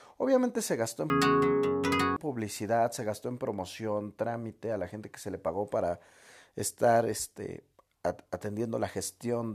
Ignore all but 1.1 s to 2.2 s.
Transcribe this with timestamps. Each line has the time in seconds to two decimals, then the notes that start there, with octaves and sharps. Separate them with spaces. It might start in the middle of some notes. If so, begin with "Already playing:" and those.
Already playing: E2 C#3 C#4 G#4
1.22 G#3 F#4
1.42 F#3
1.63 F#2
1.84 F#2 B4
1.92 G#4
1.99 F#4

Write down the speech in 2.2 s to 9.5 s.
publicidad, se gastó en promoción, trámite a la gente que se le pagó para estar este, atendiendo la gestión